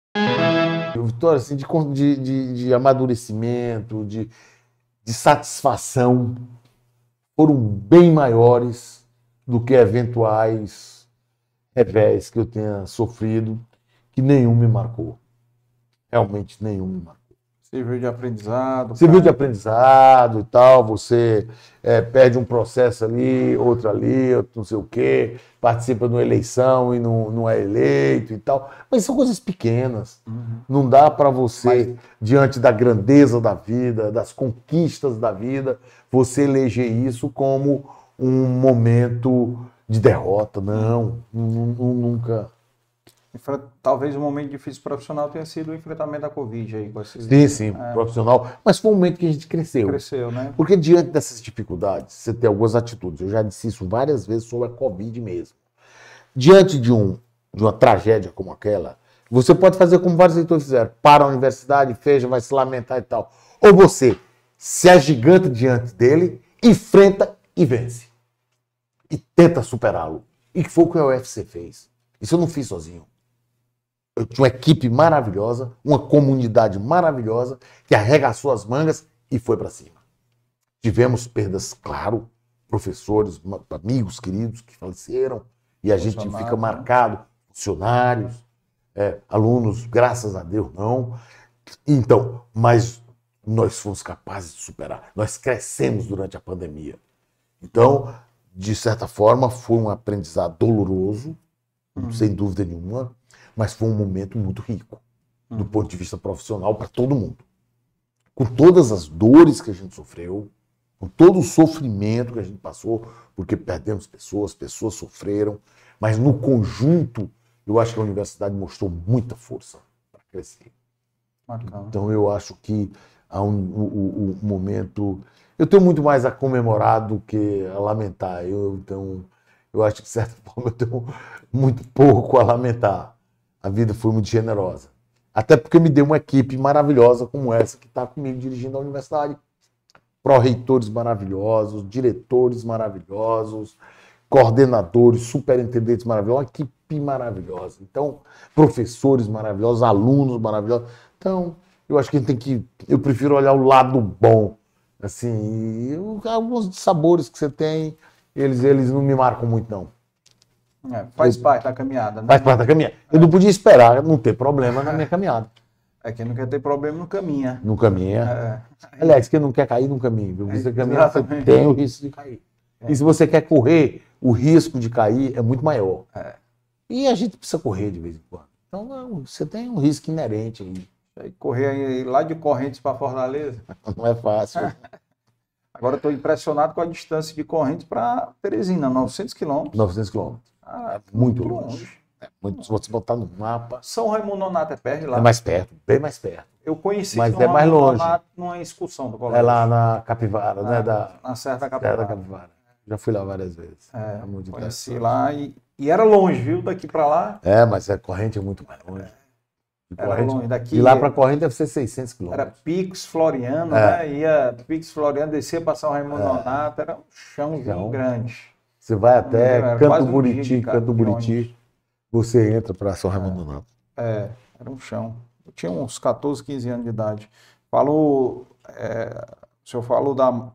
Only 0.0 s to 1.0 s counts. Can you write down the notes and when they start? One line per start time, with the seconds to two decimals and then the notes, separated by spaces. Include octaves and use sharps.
0.15 G#3
0.27 B2
0.38 E3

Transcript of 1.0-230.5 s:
vitória assim, de, de, de, amadurecimento, de, de satisfação foram bem maiores do que eventuais revés que eu tenha sofrido, que nenhum me marcou. Realmente nenhum me marcou. Serviu de aprendizado. Serviu de aprendizado e tal. Você é, perde um processo ali, outro ali, outro não sei o quê, participa de uma eleição e não, não é eleito e tal. Mas são coisas pequenas. Uhum. Não dá para você, Mas... diante da grandeza da vida, das conquistas da vida, você eleger isso como um momento de derrota. Não, nunca talvez o momento difícil profissional tenha sido o enfrentamento da Covid aí com esses Sim, sim, é. profissional. Mas foi um momento que a gente cresceu. Cresceu, né? Porque diante dessas dificuldades, você tem algumas atitudes. Eu já disse isso várias vezes sobre a Covid mesmo. Diante de, um, de uma tragédia como aquela, você pode fazer como vários leitores fizeram: para a universidade, fecha, vai se lamentar e tal. Ou você se agiganta diante dele, enfrenta e vence. E tenta superá-lo. E que foi o que a UFC fez. Isso eu não fiz sozinho eu tinha uma equipe maravilhosa, uma comunidade maravilhosa que arregaçou as mangas e foi para cima. Tivemos perdas, claro, professores, amigos queridos que faleceram e a gente fica marcado, funcionários, é, alunos, graças a Deus não. Então, mas nós fomos capazes de superar. Nós crescemos durante a pandemia. Então, de certa forma, foi um aprendizado doloroso, uhum. sem dúvida nenhuma, mas foi um momento muito rico, do ponto de vista profissional, para todo mundo. Com todas as dores que a gente sofreu, com todo o sofrimento que a gente passou, porque perdemos pessoas, pessoas sofreram, mas no conjunto, eu acho que a universidade mostrou muita força para crescer. Bacana. Então eu acho que há um, um, um, momento. Eu tenho muito mais a comemorar do que a lamentar. Eu, então, eu acho que, de certa forma, eu tenho muito pouco a lamentar a vida foi muito generosa. Até porque me deu uma equipe maravilhosa como essa que está comigo dirigindo a universidade. Pró-reitores maravilhosos, diretores maravilhosos, coordenadores, superintendentes maravilhosos, uma equipe maravilhosa. Então, professores maravilhosos, alunos maravilhosos. Então, eu acho que a gente tem que. Eu prefiro olhar o lado bom. Assim, alguns sabores que você tem, eles, eles não me marcam muito, não. É, faz eu, parte da caminhada, né? Faz parte da caminhada. Eu não podia esperar não ter problema na minha caminhada. É quem não quer ter problema não caminha. Não caminha. É. Aliás, quem não quer cair não caminha. Você caminha, você tem o risco de cair. É. E se você quer correr, o risco de cair é muito maior. É. E a gente precisa correr de vez em quando. Então você tem um risco inerente aí. Correr aí, lá de Correntes para Fortaleza? Não é fácil. Agora estou impressionado com a distância de Correntes para Teresina, 900 quilômetros. 900 quilômetros. Ah, muito, muito longe. longe. É, muito, se você botar no mapa. São Raimundo Nonato é perto de lá? É mais perto, bem mais perto. Eu conheci Mas é mais longe. Nonato numa excursão do colégio. É lá na Capivara, né? Da, na Serra da Capivara. Serra da Capivara. Já fui lá várias vezes. É, é conheci lá e, e era longe, viu? Daqui para lá. É, mas a corrente é muito mais longe. De, era longe. Daqui, de lá para corrente deve ser 600 quilômetros. Era Pix Floriano, é. né? Ia Pix Floriano, descia para São Raimundo é. Nonato, era um chão chão. grande. Você vai até é, Canto Buriti, Canto Buriti, você entra para São Raimundo Nonato. É, era um chão. Eu tinha uns 14, 15 anos de idade. Falou, é, o senhor falou da,